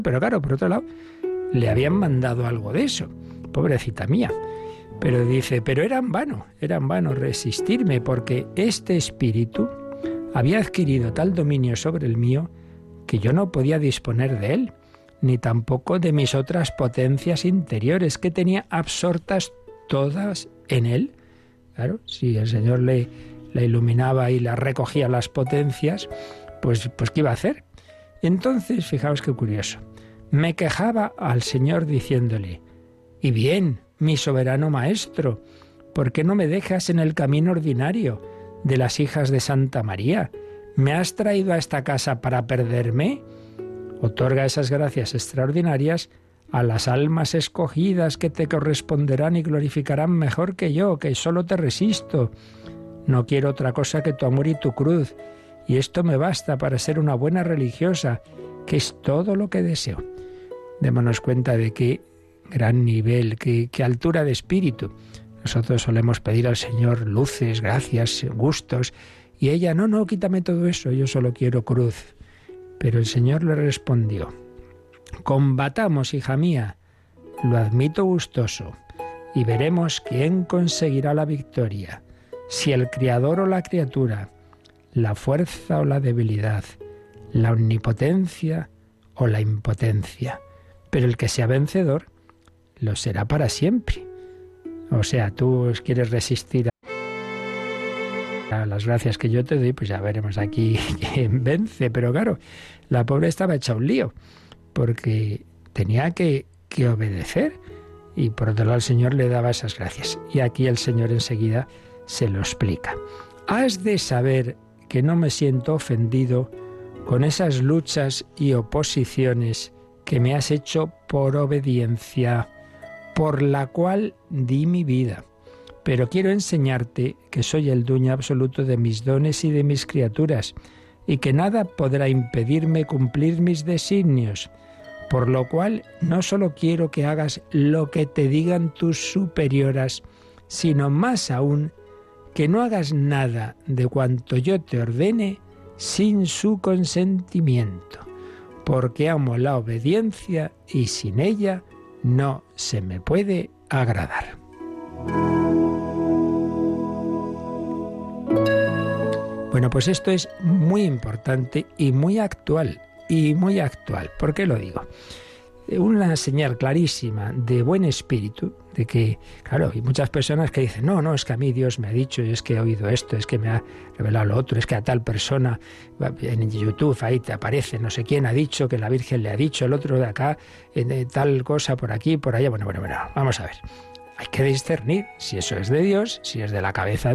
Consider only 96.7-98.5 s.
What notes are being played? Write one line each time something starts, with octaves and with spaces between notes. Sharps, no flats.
B2 G3 A4 C5